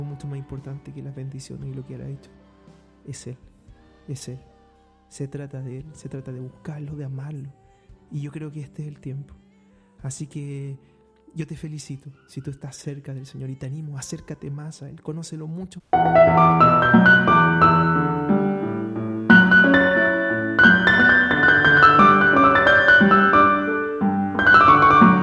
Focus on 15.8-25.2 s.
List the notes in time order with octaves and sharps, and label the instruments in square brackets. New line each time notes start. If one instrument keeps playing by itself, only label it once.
[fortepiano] E2 [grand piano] F#5
[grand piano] F#5
E5
[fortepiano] E2
[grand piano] D6
[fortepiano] B2 [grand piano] E6
[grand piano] G6
[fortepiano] F#3
[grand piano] F#6
[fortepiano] E2 [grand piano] D6
[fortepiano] E2 [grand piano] E6
[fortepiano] D3
G3
A2
A2
[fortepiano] F#3 [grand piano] F#6
[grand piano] F#6
[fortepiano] C#4
[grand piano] A6
[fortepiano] E4
A2
[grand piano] F#6
[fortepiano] F#3 [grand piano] G6
[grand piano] A6
[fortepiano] B3 [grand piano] F#6
[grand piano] G6
[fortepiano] D3 [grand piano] A6
[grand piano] F#6
G6
[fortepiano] D3 [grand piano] G6
[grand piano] F#6
E6
[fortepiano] G3 [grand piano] D6
[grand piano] F#6
[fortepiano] C#4 [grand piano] D6
[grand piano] E6
A6
[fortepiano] D5 [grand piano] G6
[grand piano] F#6
[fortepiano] G3
[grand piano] E6
[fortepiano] D4 [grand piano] D6
[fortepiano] A4
G2
[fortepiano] G2 [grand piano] G6
[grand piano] F#6
E6
D6
[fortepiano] D3 [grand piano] C#6
[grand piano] C#6
D6
[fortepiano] F#3